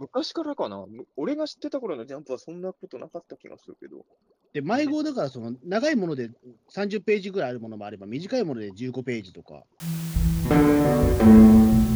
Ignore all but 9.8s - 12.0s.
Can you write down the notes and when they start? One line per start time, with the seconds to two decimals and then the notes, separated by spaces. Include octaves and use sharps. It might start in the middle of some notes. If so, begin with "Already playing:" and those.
Already playing: E3
10.16 E3
10.45 B2
10.50 D3
10.84 B2
11.02 F#2
11.20 A2
11.36 B3
11.55 A3
11.72 B2